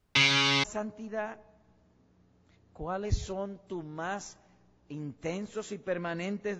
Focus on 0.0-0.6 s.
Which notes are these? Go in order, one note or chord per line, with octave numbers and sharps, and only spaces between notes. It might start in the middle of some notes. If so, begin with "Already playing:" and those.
C#3